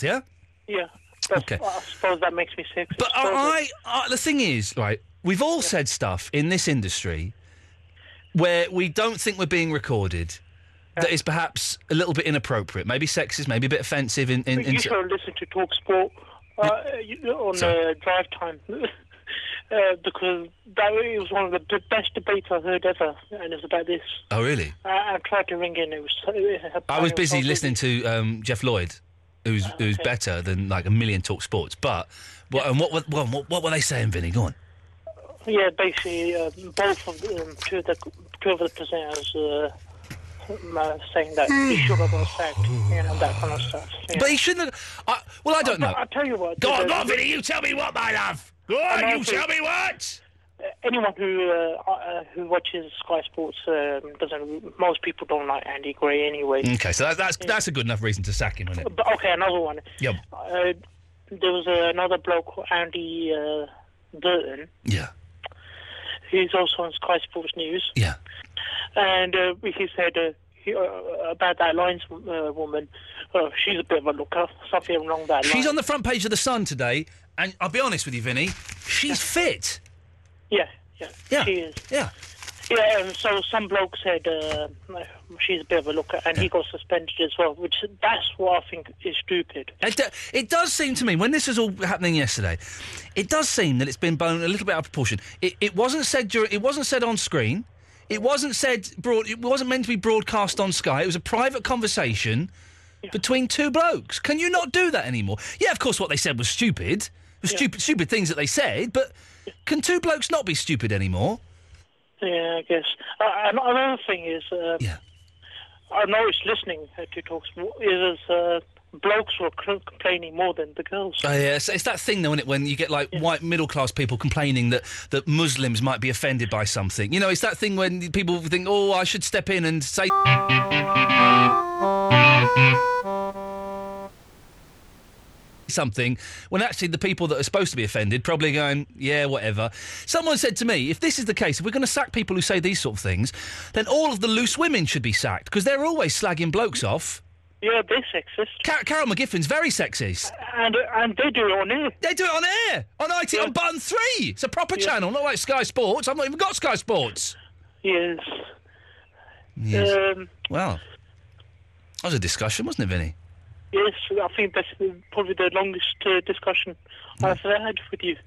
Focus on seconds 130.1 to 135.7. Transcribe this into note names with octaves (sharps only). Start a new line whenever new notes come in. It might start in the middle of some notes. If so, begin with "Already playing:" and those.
Already playing: G4
C3 G3
C3
G3
D3
G4
C3
C3
B2 B3
F4
G3
B2 D4
C3
B2
B4
C3
B4
G3
G3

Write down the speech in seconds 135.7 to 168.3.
something, when actually the people that are supposed to be offended probably going, yeah, whatever. Someone said to me, if this is the case, if we're going to sack people who say these sort of things, then all of the loose women should be sacked because they're always slagging blokes off. Yeah, they're sexist. Car- Carol McGiffin's very sexist. And and they do it on air. They do it on air on IT on button three. It's a proper channel, not like Sky Sports. I've not even got Sky Sports. Yes. Yes. Um, Well, that was a discussion, wasn't it, Vinny? yes, I think that's probably the longest uh, discussion I've ever had with you.